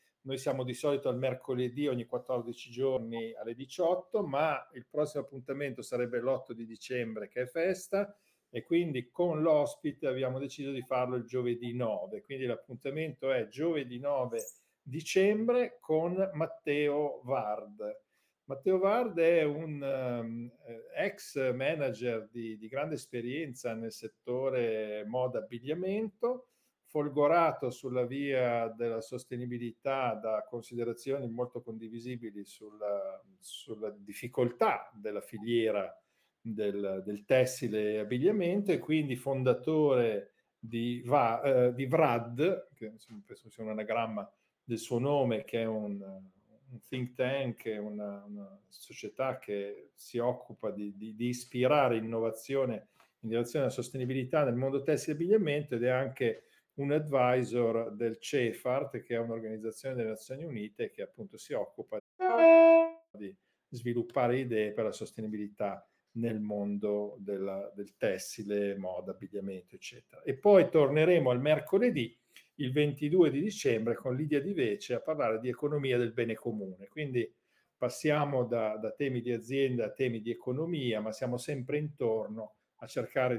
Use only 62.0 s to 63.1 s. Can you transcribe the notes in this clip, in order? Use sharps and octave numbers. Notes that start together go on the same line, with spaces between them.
F#4
A#3
E4